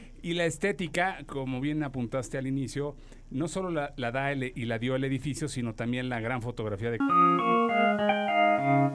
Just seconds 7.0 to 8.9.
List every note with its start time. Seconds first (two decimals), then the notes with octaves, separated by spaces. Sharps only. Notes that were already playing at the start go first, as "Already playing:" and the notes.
Already playing: C#4
7.09 F3 D#6
7.39 A#3 C#6
7.69 G#3 F5
7.99 G#3
8.09 G5
8.28 D#4 F5
8.58 C#3 F5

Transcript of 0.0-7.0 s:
Y la estética, como bien apuntaste al inicio, no solo la, da y la dio el edificio, sino también la gran fotografía de